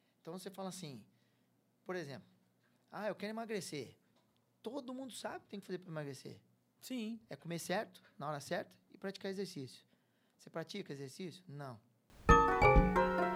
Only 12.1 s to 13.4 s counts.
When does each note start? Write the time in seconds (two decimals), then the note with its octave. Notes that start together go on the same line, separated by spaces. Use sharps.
12.29 C#4 E4 A#4 A5 D6
12.48 F#4 B4
12.62 C3 G#4 C5 G#5
12.76 F#3 D4
12.96 F#4 A#4 C5 E6
13.18 F4 E5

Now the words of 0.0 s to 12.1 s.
Então você fala assim, por exemplo, ah, eu quero emagrecer. Todo mundo sabe o que tem que fazer para emagrecer. Sim. É comer certo, na hora certa, e praticar exercício. Você pratica exercício? Não.